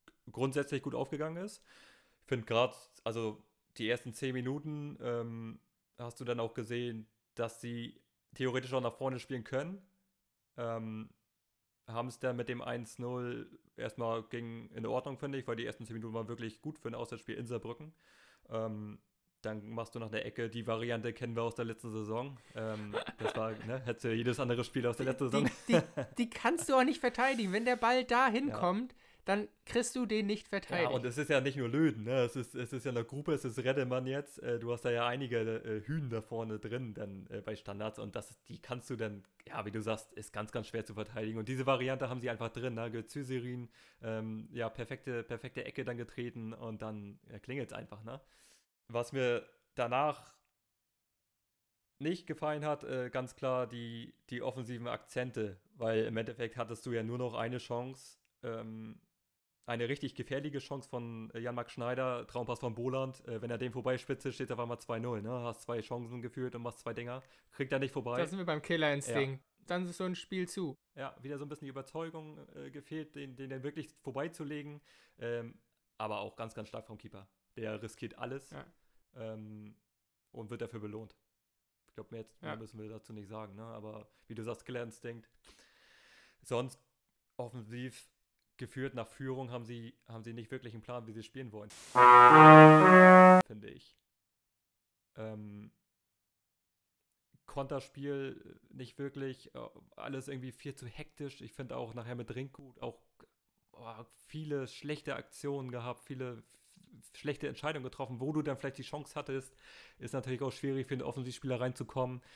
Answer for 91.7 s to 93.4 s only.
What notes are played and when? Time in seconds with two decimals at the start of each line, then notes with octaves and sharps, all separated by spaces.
91.95 B2
92.30 D#3
92.81 F#3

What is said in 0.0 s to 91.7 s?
grundsätzlich gut aufgegangen ist. Ich finde gerade, also die ersten zehn Minuten ähm, hast du dann auch gesehen, dass sie theoretisch auch nach vorne spielen können. Ähm, haben es dann mit dem 1-0 erstmal ging in Ordnung, finde ich, weil die ersten 10 Minuten waren wirklich gut für ein Auswärtsspiel in Saarbrücken. Ähm, dann machst du nach der Ecke, die Variante kennen wir aus der letzten Saison. Ähm, das war, ne, hätte jedes andere Spiel aus der letzten Saison. Die, die, die, kannst du auch nicht verteidigen. Wenn der Ball da hinkommt, ja. Dann kriegst du den nicht verteidigt. Ja, und es ist ja nicht nur Löden, ne? Es ist, es ist ja eine Gruppe, es ist Reddemann jetzt. Äh, du hast da ja einige äh, Hühn da vorne drin dann äh, bei Standards und das, die kannst du dann, ja, wie du sagst, ist ganz, ganz schwer zu verteidigen. Und diese Variante haben sie einfach drin, ne? Zyserin, ähm, ja, perfekte, perfekte Ecke dann getreten und dann ja, klingelt es einfach, ne? Was mir danach nicht gefallen hat, äh, ganz klar die, die offensiven Akzente, weil im Endeffekt hattest du ja nur noch eine Chance, ähm, eine richtig gefährliche Chance von äh, Jan-Marc Schneider, Traumpass von Boland. Äh, wenn er den vorbeispitze, steht auf einmal 2-0. Ne? Hast zwei Chancen geführt und machst zwei Dinger. Kriegt er nicht vorbei. Da sind wir beim Killerinstinkt. Ja. Dann ist so ein Spiel zu. Ja, wieder so ein bisschen die Überzeugung äh, gefehlt, den, den dann wirklich vorbeizulegen. Ähm, aber auch ganz, ganz stark vom Keeper. Der riskiert alles. Ja ähm, und wird dafür belohnt. Ich glaube, mehr, ja. mehr, müssen wir dazu nicht sagen, ne? aber wie du sagst, Killer Instinct. Sonst offensiv geführt nach Führung haben sie, haben sie nicht wirklich einen Plan, wie sie spielen wollen,